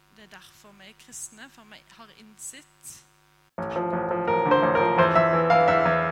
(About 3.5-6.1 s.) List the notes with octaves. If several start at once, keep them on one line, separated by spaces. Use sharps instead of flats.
A1
F3
A1
F3
A1 A#4
D3
C5
A1
A#4
F3
E2 C5
E2 E5
E3
E3 F5
E2 E5
E2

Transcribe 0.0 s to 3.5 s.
det er derfor vi er kristne, for vi har innsett